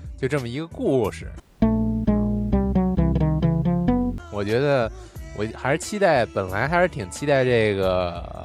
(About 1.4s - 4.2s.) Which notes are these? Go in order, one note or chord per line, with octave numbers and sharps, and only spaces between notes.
A#1 A3
A#1 G#3
C2 G3
F#3
C2 E3
E3
D#3
C#3 E3
F3
F#1 B3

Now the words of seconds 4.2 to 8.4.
我觉得我还是期待，本来还是挺期待这个